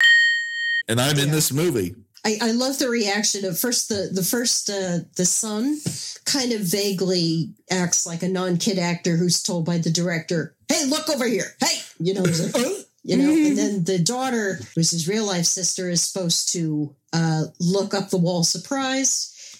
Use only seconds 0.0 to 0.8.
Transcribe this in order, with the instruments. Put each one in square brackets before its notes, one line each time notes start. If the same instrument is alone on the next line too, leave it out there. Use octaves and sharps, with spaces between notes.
[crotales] A#6 G7